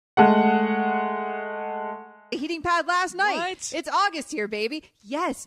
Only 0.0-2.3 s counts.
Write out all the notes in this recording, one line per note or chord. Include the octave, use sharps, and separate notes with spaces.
G#3 A3 F#5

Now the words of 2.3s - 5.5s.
a heating pad last night. What? It's August here, baby. Yes.